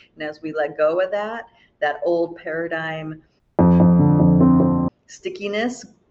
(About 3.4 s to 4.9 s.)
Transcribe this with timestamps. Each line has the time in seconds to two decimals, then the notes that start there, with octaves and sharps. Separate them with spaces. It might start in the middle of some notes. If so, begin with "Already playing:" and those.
3.59 F2
3.80 F2
3.99 D3
4.20 F2
4.40 C4
4.60 C4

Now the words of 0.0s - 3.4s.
And as we let go of that, that old paradigm